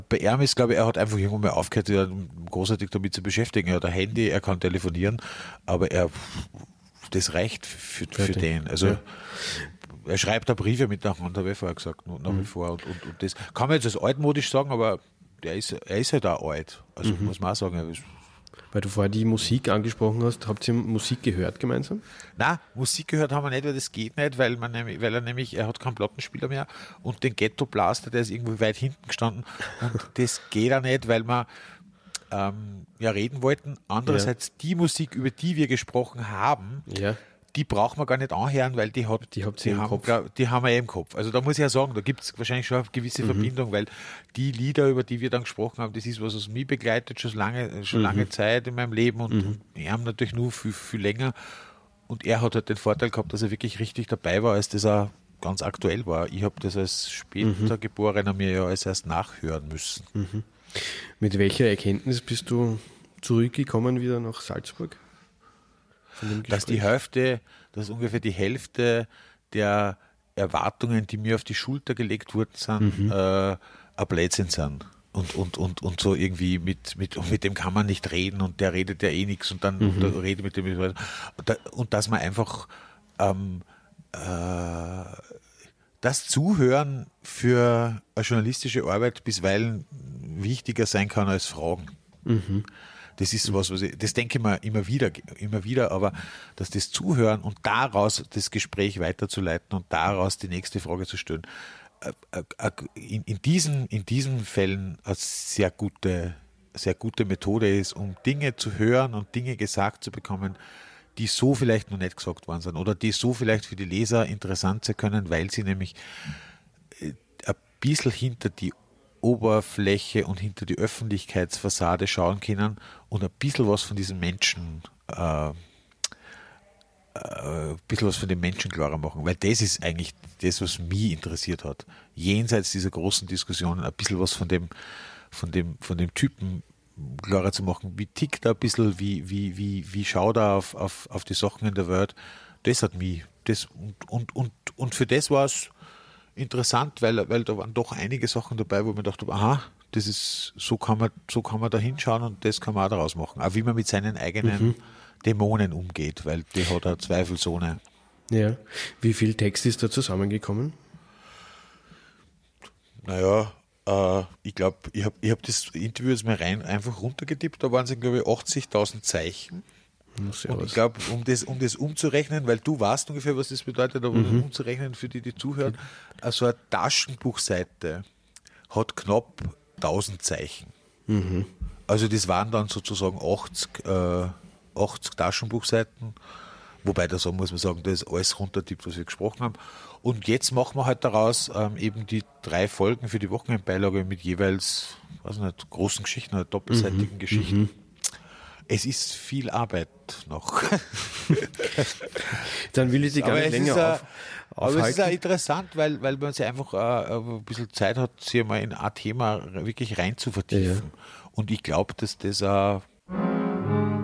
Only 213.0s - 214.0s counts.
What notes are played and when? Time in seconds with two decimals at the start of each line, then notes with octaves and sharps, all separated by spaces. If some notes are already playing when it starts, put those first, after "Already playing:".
213.12 F3 F#3 G#3 B3 C4
213.61 G#2 D3 G3 G#3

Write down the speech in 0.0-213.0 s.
Bei ihm ist, glaube ich, er hat einfach irgendwann mal aufgehört, ja, großartig damit zu beschäftigen. Er hat ein Handy, er kann telefonieren, aber er, das reicht für, für den. Also, ja. er schreibt da Briefe miteinander, habe ich vorher gesagt, nach wie mhm. vor. Und, und, und das kann man jetzt als altmodisch sagen, aber der ist, er ist halt auch alt. Also, mhm. muss man auch sagen, er ist weil du vorher die Musik angesprochen hast, habt ihr Musik gehört gemeinsam? Na, Musik gehört haben wir nicht, weil das geht nicht, weil, man nämlich, weil er nämlich, er hat keinen Plattenspieler mehr und den Ghetto Blaster, der ist irgendwo weit hinten gestanden und das geht auch nicht, weil wir ähm, ja reden wollten. Andererseits ja. die Musik, über die wir gesprochen haben, ja die braucht man gar nicht anhören, weil die hat, die, die, haben, Kopf. die haben wir im Kopf. Also da muss ich ja sagen, da gibt es wahrscheinlich schon eine gewisse mhm. Verbindung, weil die Lieder, über die wir dann gesprochen haben, das ist was, was mich begleitet schon lange, schon mhm. lange Zeit in meinem Leben und, mhm. wir haben natürlich nur viel, viel länger. Und er hat halt den Vorteil gehabt, dass er wirklich richtig dabei war, als das er ganz aktuell war. Ich habe das als später mhm. Geborener mir ja als erst nachhören müssen. Mhm. Mit welcher Erkenntnis bist du zurückgekommen wieder nach Salzburg? Dass die Hälfte, dass ungefähr die Hälfte der Erwartungen, die mir auf die Schulter gelegt wurden, sind, mhm. äh, ein Blödsinn sind. Und, und, und, und so irgendwie mit, mit, mit dem kann man nicht reden und der redet ja eh nichts und dann mhm. und redet mit dem. Und, da, und dass man einfach ähm, äh, das Zuhören für eine journalistische Arbeit bisweilen wichtiger sein kann als Fragen. Mhm. Das ist was, was ich, das denke ich mir immer wieder, immer wieder, aber dass das Zuhören und daraus das Gespräch weiterzuleiten und daraus die nächste Frage zu stellen, äh, äh, äh, in, in diesen, in diesen Fällen eine sehr gute, sehr gute Methode ist, um Dinge zu hören und Dinge gesagt zu bekommen, die so vielleicht noch nicht gesagt worden sind oder die so vielleicht für die Leser interessant sein können, weil sie nämlich ein bisschen hinter die Oberfläche und hinter die Öffentlichkeitsfassade schauen können und ein bisschen was von diesen Menschen, äh, äh, ein bisschen was von den Menschen klarer machen, weil das ist eigentlich das, was mich interessiert hat. Jenseits dieser großen Diskussionen ein bisschen was von dem, von dem, von dem Typen klarer zu machen. Wie tickt er ein bisschen, wie, wie, wie, wie schaut er auf, auf, auf die Sachen in der Welt? Das hat mich, das, und, und, und, und für das war es, interessant, weil, weil da waren doch einige Sachen dabei, wo man dachte, aha, das ist, so kann man, so kann man da hinschauen und das kann man auch daraus machen. Auch wie man mit seinen eigenen mhm. Dämonen umgeht, weil die hat er zweifelsohne. Ja. Wie viel Text ist da zusammengekommen? Naja, äh, ich glaube, ich habe ich hab das Interview jetzt mal rein einfach runtergetippt, da waren es, glaube ich, 80.000 Zeichen. Und ich glaube, um das, um das umzurechnen, weil du weißt ungefähr, was das bedeutet, aber mhm. umzurechnen für die, die zuhören, also eine Taschenbuchseite hat knapp 1000 Zeichen. Mhm. Also das waren dann sozusagen 80, äh, 80 Taschenbuchseiten, wobei da so muss man sagen, da ist alles runtertippt, was wir gesprochen haben. Und jetzt machen wir halt daraus ähm, eben die drei Folgen für die Wochenendbeilage mit jeweils, weiß nicht, großen Geschichten oder doppelseitigen mhm. Geschichten. Es ist viel Arbeit noch. Dann will ich sie gar aber nicht länger ist, auf, aufhalten. Aber es ist auch interessant, weil, weil man sich einfach äh, ein bisschen Zeit hat, sich mal in ein Thema wirklich rein zu vertiefen. Ja. Und ich glaube, dass das auch